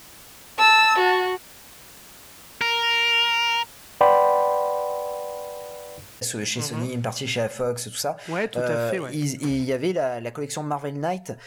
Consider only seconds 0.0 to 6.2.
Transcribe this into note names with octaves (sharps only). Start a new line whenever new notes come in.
A5 E6
F#4
A#4
B4 D5 F#5 G5 B5 C6